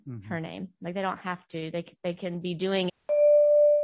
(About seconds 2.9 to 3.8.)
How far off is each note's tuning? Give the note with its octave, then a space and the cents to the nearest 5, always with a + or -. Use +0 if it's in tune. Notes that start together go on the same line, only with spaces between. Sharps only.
D5 +10